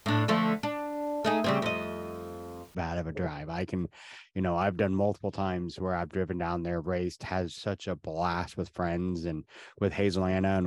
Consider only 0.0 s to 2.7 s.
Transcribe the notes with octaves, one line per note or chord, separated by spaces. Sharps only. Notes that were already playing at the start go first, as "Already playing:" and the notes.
A2 D4
D3 F3 A3
D4
A3 D#4 G#4
C#3 G3 C4
F2 D#5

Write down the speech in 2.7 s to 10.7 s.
bad of a drive. I can, you know, I've done multiple times where I've driven down there, raced, has such a blast with friends and with Hazel Anna and